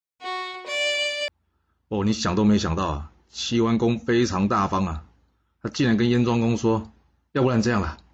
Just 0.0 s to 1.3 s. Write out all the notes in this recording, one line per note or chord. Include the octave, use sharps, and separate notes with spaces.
F#4
D5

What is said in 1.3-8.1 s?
哦，你想都没想到啊！齐桓公非常大方啊，他竟然跟燕庄公说：“要不然这样了，